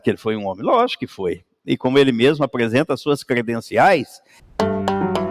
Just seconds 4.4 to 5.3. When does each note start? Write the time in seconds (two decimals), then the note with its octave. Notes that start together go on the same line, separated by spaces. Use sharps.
4.59 G2 A3
4.88 G3
5.01 F#3
5.15 E3